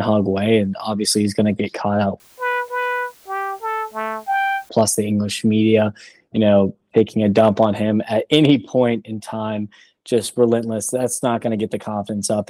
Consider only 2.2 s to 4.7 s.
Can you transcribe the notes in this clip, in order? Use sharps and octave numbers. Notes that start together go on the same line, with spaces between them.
B4
B4
G4
A4
A3
G5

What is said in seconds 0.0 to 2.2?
Hag way. And obviously, he's going to get caught out.